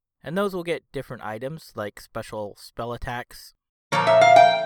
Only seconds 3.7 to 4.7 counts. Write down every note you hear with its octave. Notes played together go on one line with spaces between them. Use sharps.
A#2 F3 A#3 C#5
E5
F5
G5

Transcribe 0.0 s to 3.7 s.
and those will get different items like special spell attacks,